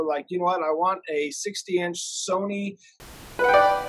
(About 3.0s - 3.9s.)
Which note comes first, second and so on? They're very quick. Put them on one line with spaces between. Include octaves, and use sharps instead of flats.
B4 F#5 G5 D5